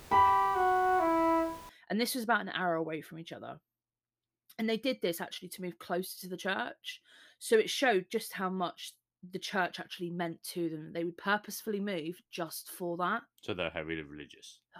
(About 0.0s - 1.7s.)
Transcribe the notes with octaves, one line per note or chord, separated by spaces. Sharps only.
G4 B5
F#4
E4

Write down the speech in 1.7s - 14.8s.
and this was about an hour away from each other. And they did this actually to move closer to the church. So it showed just how much the church actually meant to them. They would purposefully move just for that. So they're heavily religious.